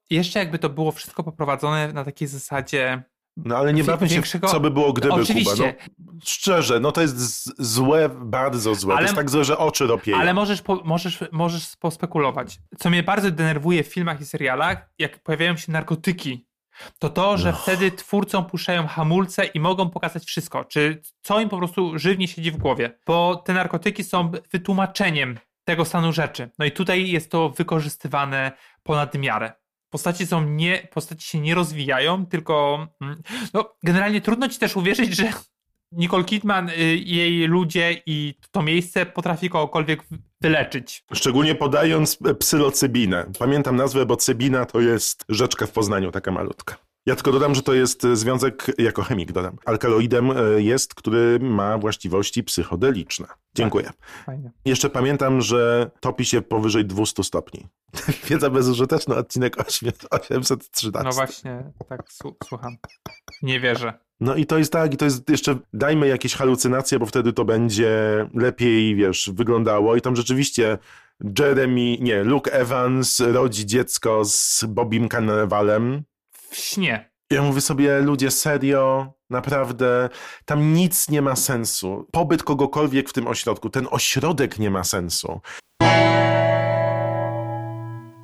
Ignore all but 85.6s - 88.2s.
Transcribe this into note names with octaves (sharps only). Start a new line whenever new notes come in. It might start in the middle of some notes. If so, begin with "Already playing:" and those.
A#2 E3 F#3 E4 D5 G#5 A#5